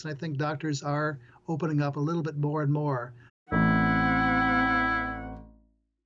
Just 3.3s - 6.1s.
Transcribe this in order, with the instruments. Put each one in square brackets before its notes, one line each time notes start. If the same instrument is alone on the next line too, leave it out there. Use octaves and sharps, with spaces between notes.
[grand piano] A1 [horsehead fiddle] C4 F#5 [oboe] E4